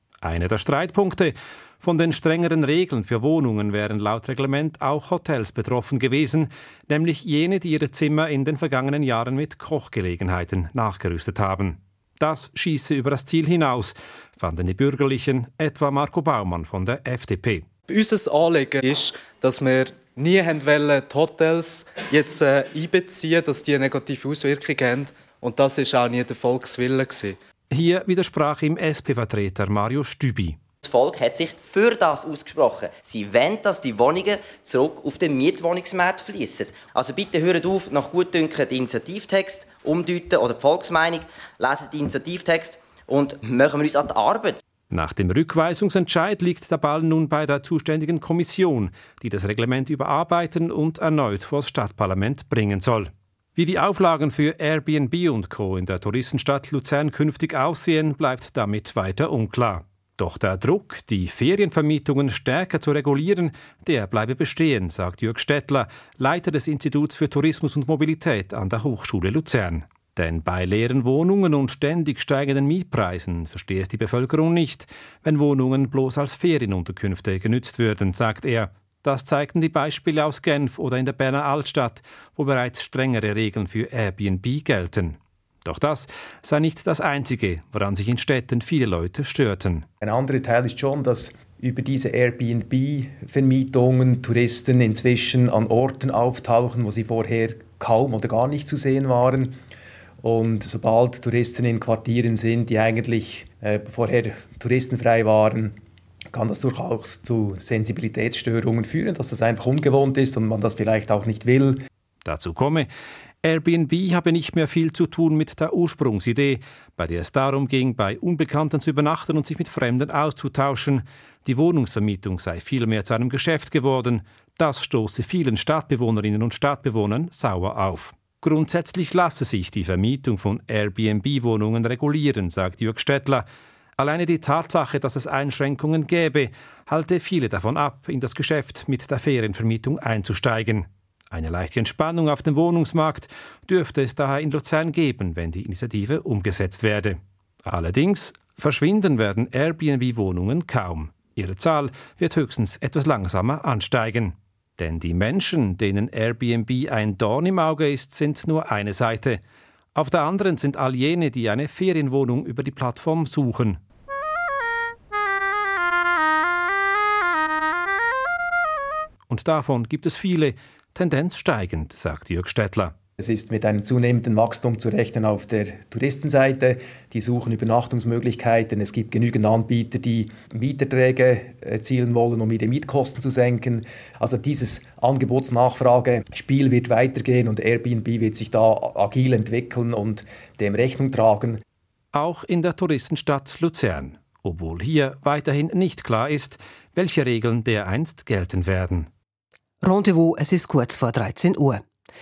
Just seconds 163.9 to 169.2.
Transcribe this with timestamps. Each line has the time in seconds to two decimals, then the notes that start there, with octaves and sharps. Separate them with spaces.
164.09 C#5
164.23 D#5
164.36 F5
164.49 C#5
164.61 A#4
165.13 G#4
165.26 G4
165.40 G4
165.53 G#4
165.65 G4
165.78 F4
165.91 F4
166.04 F4
166.17 D#4
166.44 F4
166.69 G4
166.95 G#4
167.22 F4
167.34 D#4
167.48 D#4
167.61 D#4
167.73 F4
167.86 G4
167.99 A#4
168.12 C5
168.26 F5
168.39 F5
168.52 F5
168.65 D#5
168.78 C#5
168.92 D#5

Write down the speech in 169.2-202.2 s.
Und davon gibt es viele, Tendenz steigend, sagt Jörg Stettler. Es ist mit einem zunehmenden Wachstum zu rechnen auf der Touristenseite. Die suchen Übernachtungsmöglichkeiten. Es gibt genügend Anbieter, die Mieterträge erzielen wollen, um ihre Mietkosten zu senken. Also dieses Angebotsnachfrage-Spiel wird weitergehen und Airbnb wird sich da agil entwickeln und dem Rechnung tragen. Auch in der Touristenstadt Luzern, obwohl hier weiterhin nicht klar ist, welche Regeln dereinst gelten werden. Rendezvous, es ist kurz vor 13 Uhr.